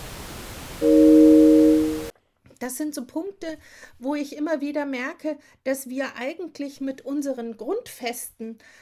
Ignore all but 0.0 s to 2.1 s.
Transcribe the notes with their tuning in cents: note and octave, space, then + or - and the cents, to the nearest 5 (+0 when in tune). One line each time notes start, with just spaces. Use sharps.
D#4 +0 A#4 +0 C#5 +0